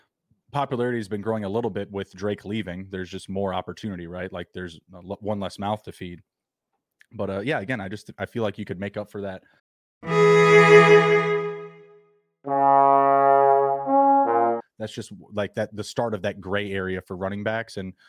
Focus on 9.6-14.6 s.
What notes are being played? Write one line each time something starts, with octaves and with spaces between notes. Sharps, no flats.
E3 G#4
C#3
C#4
A#2